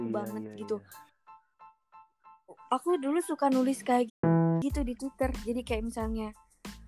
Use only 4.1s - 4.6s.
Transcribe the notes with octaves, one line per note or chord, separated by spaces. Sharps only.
E3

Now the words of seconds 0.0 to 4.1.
iya, banget iya, gitu. iya. Aku dulu suka nulis kayak